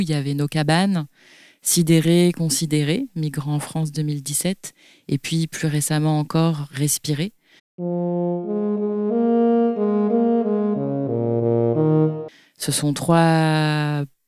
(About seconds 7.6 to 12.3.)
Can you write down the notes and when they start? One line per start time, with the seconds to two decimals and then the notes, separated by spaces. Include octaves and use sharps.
7.80 F3
8.45 G#3
8.78 G#3
9.11 A#3
9.77 G#3
10.10 A#3
10.43 G#3
10.76 C#3
11.08 A#2
11.42 A#2
11.75 D#3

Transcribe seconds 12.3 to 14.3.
Ce sont trois